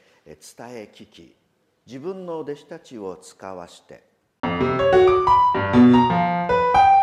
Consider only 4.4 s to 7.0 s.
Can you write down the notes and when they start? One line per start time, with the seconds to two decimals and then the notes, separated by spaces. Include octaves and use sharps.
4.43 F2
4.60 C3
4.79 C#5
4.93 F#4
5.07 D6
5.27 B5
5.55 G2
5.73 B2
5.94 A#5
6.10 F3
6.49 B4
6.74 G5